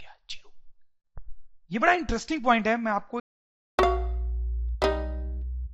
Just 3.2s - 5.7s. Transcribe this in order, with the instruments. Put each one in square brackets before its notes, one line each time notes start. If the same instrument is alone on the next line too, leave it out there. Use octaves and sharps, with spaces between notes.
[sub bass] A#1 [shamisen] F#4 F5
[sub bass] B1 [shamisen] G3 D#4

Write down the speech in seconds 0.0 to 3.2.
गया? ज़ीरो ये बड़ा इंटरेस्टिंग पॉइंट है, मैं आपको